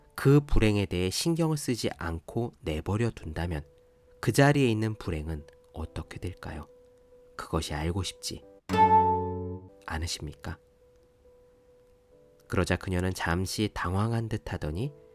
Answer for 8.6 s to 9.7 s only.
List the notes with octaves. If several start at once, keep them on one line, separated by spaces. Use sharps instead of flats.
F#2 A4